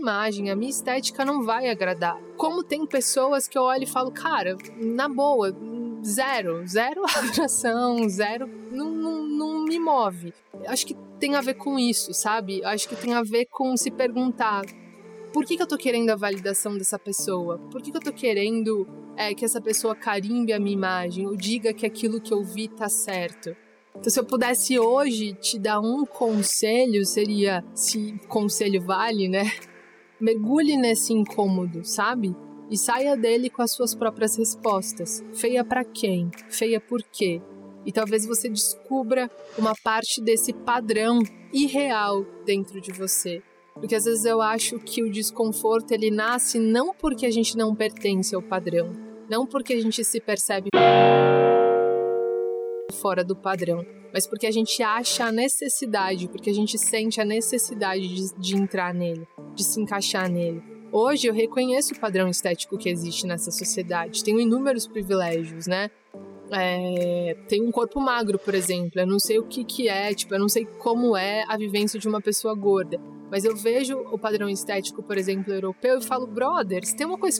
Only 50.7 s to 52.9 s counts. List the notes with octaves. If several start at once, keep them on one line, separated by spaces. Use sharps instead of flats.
F#4 A#4 F5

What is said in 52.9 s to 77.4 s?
fora do padrão, mas porque a gente acha a necessidade, porque a gente sente a necessidade de, de entrar nele, de se encaixar nele. Hoje eu reconheço o padrão estético que existe nessa sociedade, tenho inúmeros privilégios, né? É, tem um corpo magro, por exemplo. Eu não sei o que, que é, tipo, eu não sei como é a vivência de uma pessoa gorda. Mas eu vejo o padrão estético, por exemplo, europeu e falo, brothers, tem uma coisa